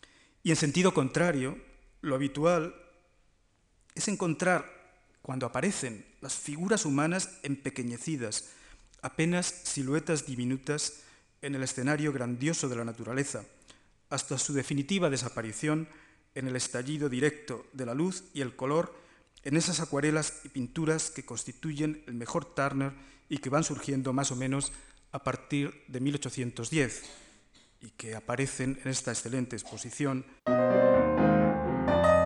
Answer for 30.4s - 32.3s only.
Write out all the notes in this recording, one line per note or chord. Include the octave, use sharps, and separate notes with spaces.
B2 D#5
C5
G3 C4 D5
C5
D#2
D#3 G#3 C4 F4
D2
C3 F3
F2 D5
D#5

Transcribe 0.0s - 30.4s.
Y en sentido contrario, lo habitual es encontrar, cuando aparecen las figuras humanas empequeñecidas, apenas siluetas diminutas en el escenario grandioso de la naturaleza, hasta su definitiva desaparición en el estallido directo de la luz y el color en esas acuarelas y pinturas que constituyen el mejor Turner y que van surgiendo más o menos a partir de 1810 y que aparecen en esta excelente exposición,